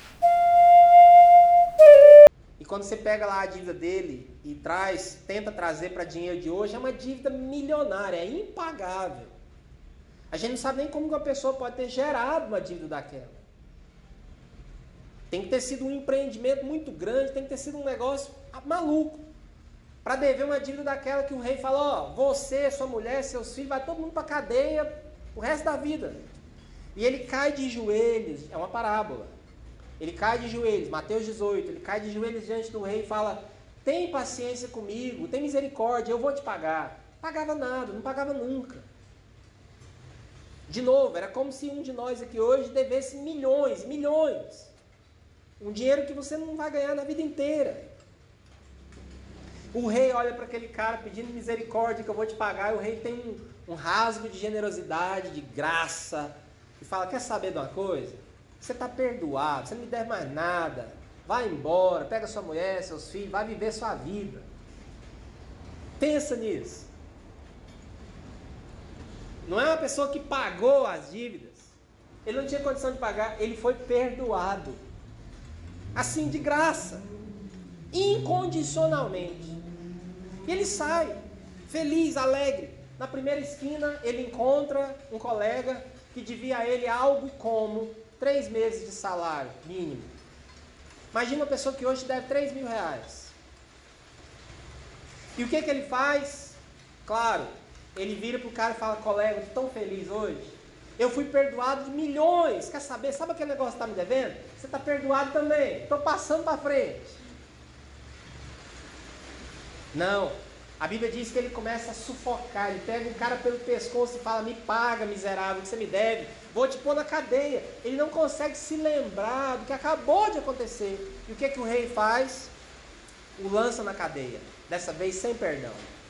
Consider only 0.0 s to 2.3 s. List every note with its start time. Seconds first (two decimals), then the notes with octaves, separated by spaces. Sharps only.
0.22 F5
1.79 D#5
1.86 D5
1.94 C#5
2.02 D5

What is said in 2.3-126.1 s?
e quando você pega lá a dívida dele e traz, tenta trazer para dinheiro de hoje, é uma dívida milionária, é impagável. A gente não sabe nem como uma pessoa pode ter gerado uma dívida daquela. Tem que ter sido um empreendimento muito grande, tem que ter sido um negócio maluco. Para dever uma dívida daquela que o rei falou, ó, você, sua mulher, seus filhos, vai todo mundo para cadeia o resto da vida. E ele cai de joelhos, é uma parábola. Ele cai de joelhos, Mateus 18, ele cai de joelhos diante do rei e fala: Tem paciência comigo, tem misericórdia, eu vou te pagar. Pagava nada, não pagava nunca. De novo, era como se um de nós aqui hoje devesse milhões, milhões. Um dinheiro que você não vai ganhar na vida inteira. O rei olha para aquele cara pedindo misericórdia que eu vou te pagar, e o rei tem um, um rasgo de generosidade, de graça, e fala: Quer saber de uma coisa? Você está perdoado, você não me deve mais nada. Vai embora, pega sua mulher, seus filhos, vai viver sua vida. Pensa nisso. Não é uma pessoa que pagou as dívidas. Ele não tinha condição de pagar, ele foi perdoado. Assim, de graça. Incondicionalmente. E ele sai, feliz, alegre. Na primeira esquina, ele encontra um colega que devia a ele algo como Três meses de salário mínimo. Imagina uma pessoa que hoje deve 3 mil reais. E o que, que ele faz? Claro, ele vira para o cara e fala, colega, estou tão feliz hoje. Eu fui perdoado de milhões. Quer saber? Sabe aquele negócio que está me devendo? Você está perdoado também. Estou passando para frente. Não. A Bíblia diz que ele começa a sufocar, ele pega o cara pelo pescoço e fala: Me paga, miserável, que você me deve, vou te pôr na cadeia. Ele não consegue se lembrar do que acabou de acontecer. E o que, que o rei faz? O lança na cadeia, dessa vez sem perdão.